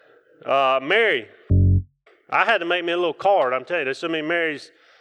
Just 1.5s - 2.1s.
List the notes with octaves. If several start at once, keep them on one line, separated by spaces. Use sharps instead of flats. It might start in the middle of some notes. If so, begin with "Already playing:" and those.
Already playing: F#1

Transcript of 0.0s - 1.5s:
Uh, Mary,